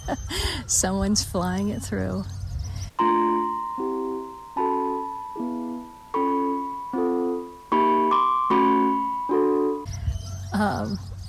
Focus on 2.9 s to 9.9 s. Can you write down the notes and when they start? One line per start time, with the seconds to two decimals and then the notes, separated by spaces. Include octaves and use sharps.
2.99 A3 D4 F4 A#5 C6
3.78 C4 E4 G4
4.56 C#4 F#4 A4 A5 B5
5.36 B3 E4 G#4
6.14 C#4 F4 A4 B5 C#6
6.93 C4 F4 A4
7.72 A#3 D#4 G4 B5 C#6
8.11 C6 D6
8.50 A3 C#4 F#4 B5 C#6
9.29 D4 F#4 A4